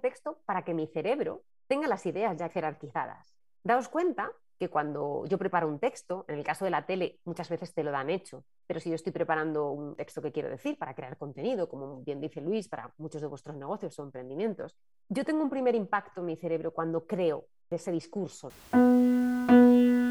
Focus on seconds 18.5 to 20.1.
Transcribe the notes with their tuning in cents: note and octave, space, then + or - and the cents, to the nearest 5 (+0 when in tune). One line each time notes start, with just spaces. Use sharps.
B3 +5
B3 -15